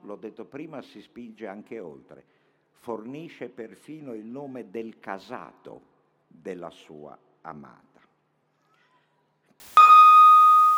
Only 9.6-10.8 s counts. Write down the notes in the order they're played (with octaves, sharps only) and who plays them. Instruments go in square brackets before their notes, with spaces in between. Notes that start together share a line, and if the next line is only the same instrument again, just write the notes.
[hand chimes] D#6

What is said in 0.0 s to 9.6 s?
l'ho detto prima, si spinge anche oltre fornisce perfino il nome del casato della sua amata.